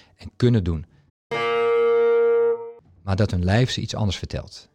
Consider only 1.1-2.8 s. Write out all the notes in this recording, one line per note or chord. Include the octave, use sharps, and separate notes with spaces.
A#2 A#3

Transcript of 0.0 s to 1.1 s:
en kunnen doen,